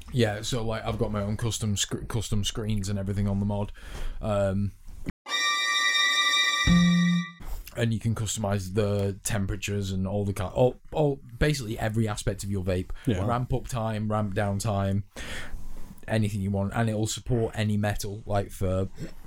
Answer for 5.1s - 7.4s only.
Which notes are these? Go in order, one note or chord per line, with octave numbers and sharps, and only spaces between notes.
D6 A#6 B6
F3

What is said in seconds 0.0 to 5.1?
Yeah, so like I've got my own custom sc- custom screens and everything on the mod, um,